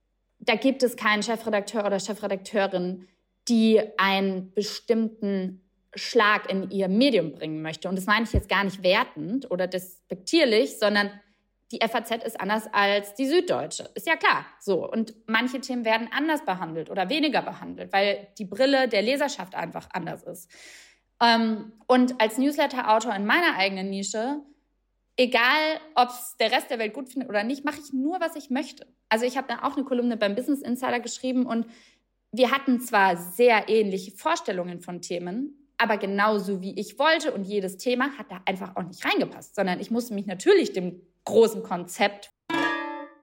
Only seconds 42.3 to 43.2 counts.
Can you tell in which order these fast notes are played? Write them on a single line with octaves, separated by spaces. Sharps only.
E4 D4 C#5 D#5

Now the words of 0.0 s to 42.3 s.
da gibt es keinen Chefredakteur oder Chefredakteurin, die einen bestimmten Schlag in ihr Medium bringen möchte. Und das meine ich jetzt gar nicht wertend oder despektierlich, sondern die FAZ ist anders als die Süddeutsche. Ist ja klar. So. Und manche Themen werden anders behandelt oder weniger behandelt, weil die Brille der Leserschaft einfach anders ist. Ähm, und als Newsletter-Autor in meiner eigenen Nische, egal ob es der Rest der Welt gut findet oder nicht, mache ich nur, was ich möchte. Also ich habe dann auch eine Kolumne beim Business Insider geschrieben und wir hatten zwar sehr ähnliche Vorstellungen von Themen, aber genauso wie ich wollte und jedes Thema hat da einfach auch nicht reingepasst, sondern ich musste mich natürlich dem großen Konzept